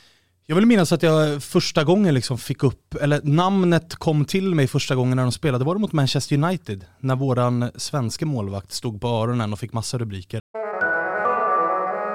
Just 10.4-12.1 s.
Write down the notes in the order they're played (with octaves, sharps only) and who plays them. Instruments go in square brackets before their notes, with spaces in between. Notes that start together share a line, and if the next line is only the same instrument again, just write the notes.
[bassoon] A3
G#3
F#3
[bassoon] E3 [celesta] F#6
[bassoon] E3
F#3
G#3
[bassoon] B3 [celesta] D6
[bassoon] A3
F#3
E3
F#3
F#3
G#3